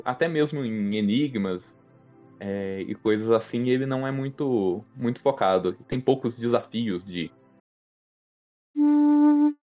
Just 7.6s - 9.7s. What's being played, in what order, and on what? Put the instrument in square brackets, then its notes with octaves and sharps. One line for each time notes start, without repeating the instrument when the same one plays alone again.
[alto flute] D4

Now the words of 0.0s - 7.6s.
Até mesmo em enigmas é, e coisas assim, ele não é muito, muito focado. Tem poucos desafios de